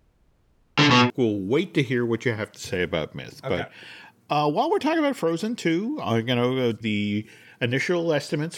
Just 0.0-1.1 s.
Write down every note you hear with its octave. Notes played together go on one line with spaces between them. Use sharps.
D3
B2